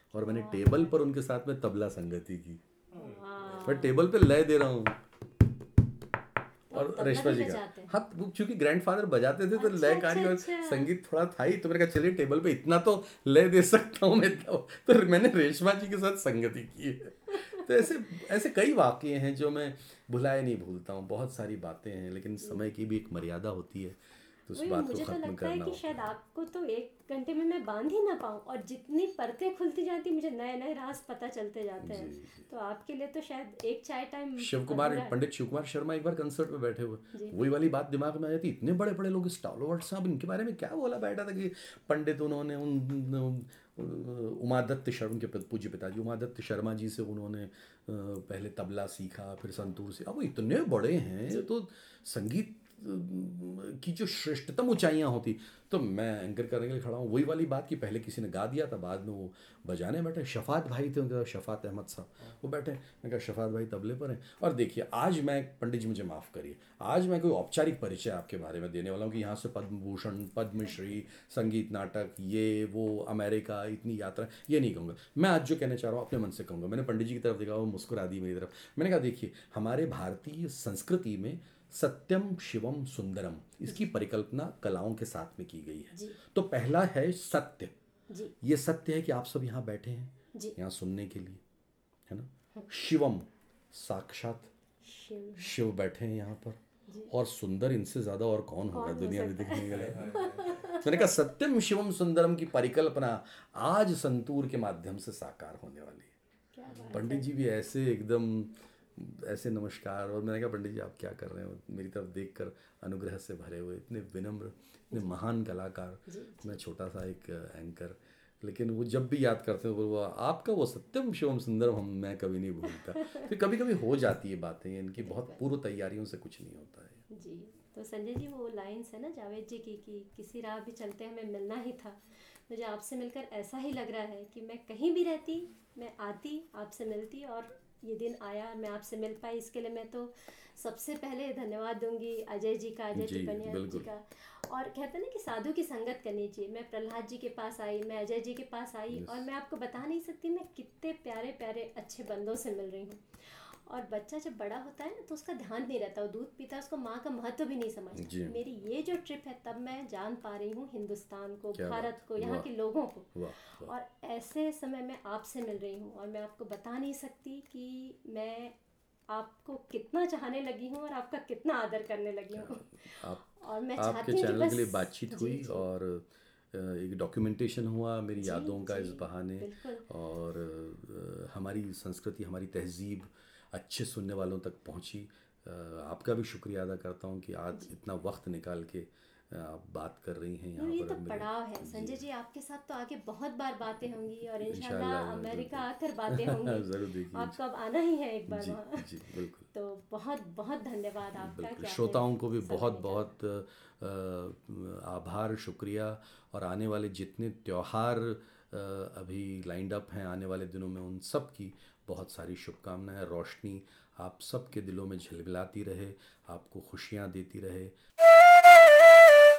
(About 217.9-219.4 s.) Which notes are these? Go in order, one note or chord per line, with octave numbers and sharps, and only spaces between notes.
E5
F5
F5
E5
D5
E5
D5